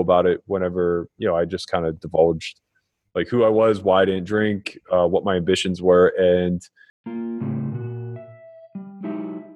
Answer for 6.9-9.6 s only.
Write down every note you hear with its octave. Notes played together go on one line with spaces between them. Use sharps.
A#3 F4
A2 C#3 G3 C4
A#2 F#4
E5
G3
F#3 G#3 D#4 E4 G4 E5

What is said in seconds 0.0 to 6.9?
about it. Whenever you know, I just kind of divulged like who I was, why I didn't drink, uh, what my ambitions were, and